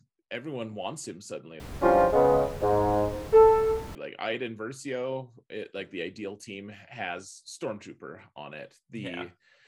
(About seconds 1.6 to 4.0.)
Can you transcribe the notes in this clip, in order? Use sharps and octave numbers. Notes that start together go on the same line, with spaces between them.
E3 F3 G3 C#4 D4 F4
C#3 G#3 B3
G#2
A4